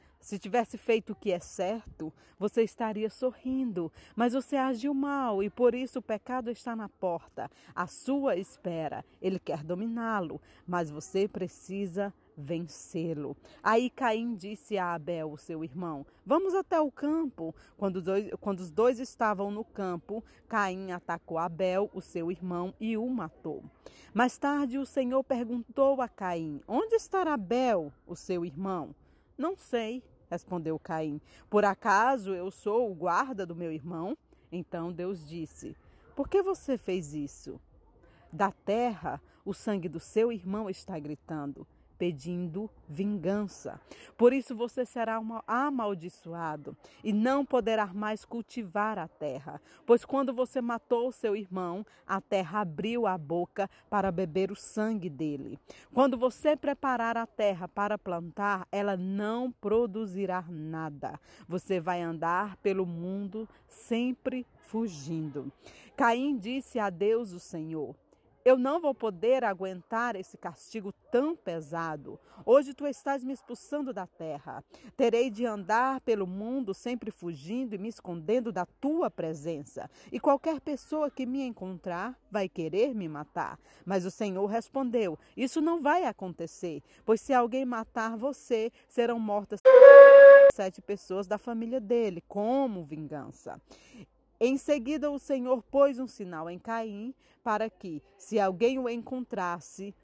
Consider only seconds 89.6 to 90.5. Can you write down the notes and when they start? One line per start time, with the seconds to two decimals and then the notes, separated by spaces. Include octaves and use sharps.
89.65 C5
89.73 B4
89.81 C#5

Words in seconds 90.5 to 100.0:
sete pessoas da família dele, como vingança. Em seguida, o Senhor pôs um sinal em Caim para que, se alguém o encontrasse,